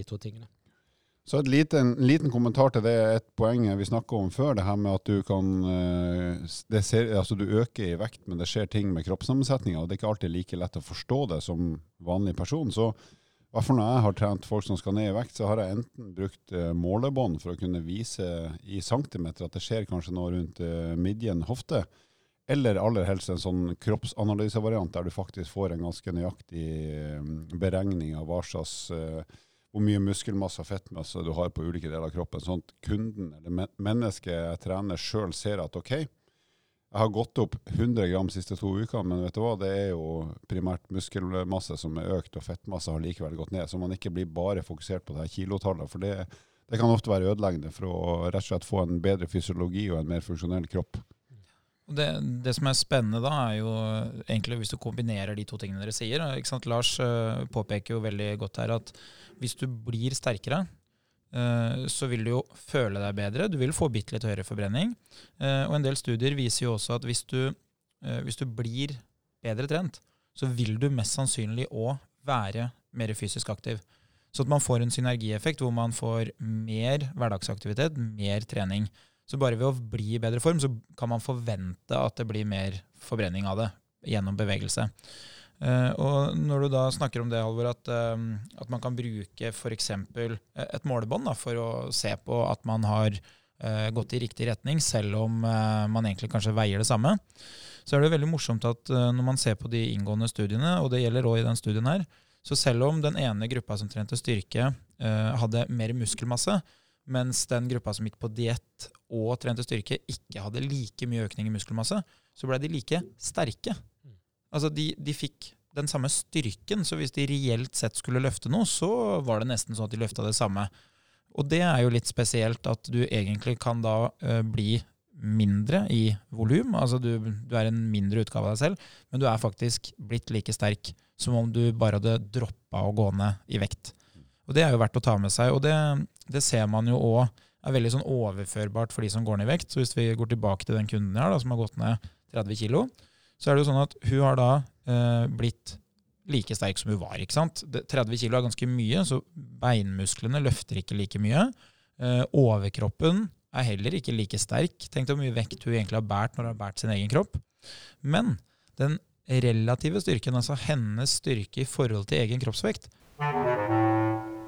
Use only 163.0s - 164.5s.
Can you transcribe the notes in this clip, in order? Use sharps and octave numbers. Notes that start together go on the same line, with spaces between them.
D3
E2
B2
G#2
A2